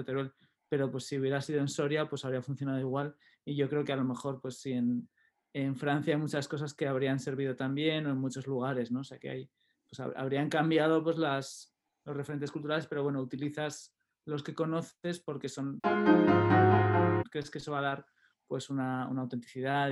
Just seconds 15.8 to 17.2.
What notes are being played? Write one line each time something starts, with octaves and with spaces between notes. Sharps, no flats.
G#3 F4
F3 D#4
G#2 F4
G#2 F#4
G#3 F4
F3 F4